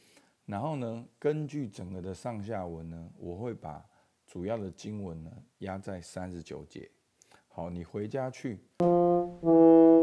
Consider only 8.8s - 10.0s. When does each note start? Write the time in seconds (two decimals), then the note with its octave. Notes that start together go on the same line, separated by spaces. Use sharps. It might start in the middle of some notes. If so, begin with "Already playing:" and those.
Already playing: F3
9.44 E3